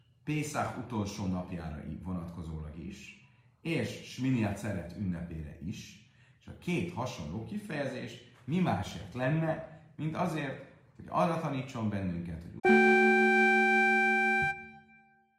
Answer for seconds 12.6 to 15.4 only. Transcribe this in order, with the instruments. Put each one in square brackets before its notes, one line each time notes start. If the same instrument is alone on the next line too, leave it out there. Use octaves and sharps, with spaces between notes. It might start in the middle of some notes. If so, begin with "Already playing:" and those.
[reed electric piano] A3 F#4 [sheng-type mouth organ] G5